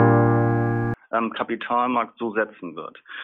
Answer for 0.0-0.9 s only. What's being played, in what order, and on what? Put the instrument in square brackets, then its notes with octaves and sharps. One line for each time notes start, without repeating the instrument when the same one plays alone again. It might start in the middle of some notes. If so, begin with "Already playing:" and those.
Already playing: [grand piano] A#2 G3 D4 G4